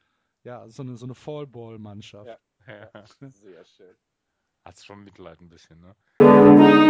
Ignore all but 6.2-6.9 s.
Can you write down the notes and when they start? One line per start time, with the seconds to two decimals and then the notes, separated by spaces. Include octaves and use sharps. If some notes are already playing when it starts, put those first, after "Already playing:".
Already playing: D3 G#3 B3
6.59 D#4